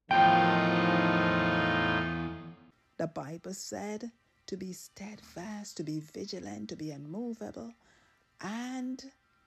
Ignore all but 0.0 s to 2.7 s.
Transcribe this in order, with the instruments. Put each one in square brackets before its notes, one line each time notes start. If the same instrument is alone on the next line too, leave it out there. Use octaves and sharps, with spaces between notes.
[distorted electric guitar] E2 [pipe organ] A2 D#4 F4 [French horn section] D#3 F3 [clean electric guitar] G5